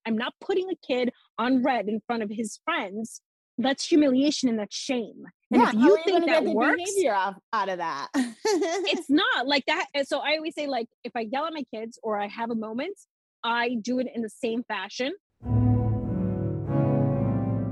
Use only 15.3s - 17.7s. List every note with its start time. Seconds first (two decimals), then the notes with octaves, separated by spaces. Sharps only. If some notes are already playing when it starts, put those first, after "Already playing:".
15.43 G#1 C#2 A2 B3
16.01 G#2 B2 D3 E3 F#3
16.65 A2 C#3 E3 G#3 B3 C#4
17.10 B1 A2 F3 G3 A3 C4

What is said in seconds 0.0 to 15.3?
I'm not putting a kid on red in front of his friends that's humiliation and that's shame. And yeah, if you think that works, behavior out, out of that, it's not like that. So I always say, like, if I yell at my kids or I have a moment, I do it in the same fashion.